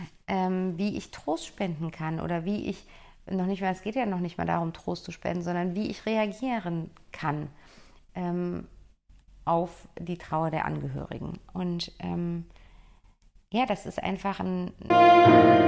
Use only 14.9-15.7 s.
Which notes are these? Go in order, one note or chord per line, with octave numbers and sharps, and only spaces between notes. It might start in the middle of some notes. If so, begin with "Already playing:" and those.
Already playing: A2 F3 A#3 D#4 F4
A2 F3 A#3 D#4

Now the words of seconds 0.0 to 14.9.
ähm, wie ich Trost spenden kann oder wie ich noch nicht mal, es geht ja noch nicht mal darum, Trost zu spenden, sondern wie ich reagieren kann ähm, auf die Trauer der Angehörigen. Und ähm, ja, das ist einfach ein,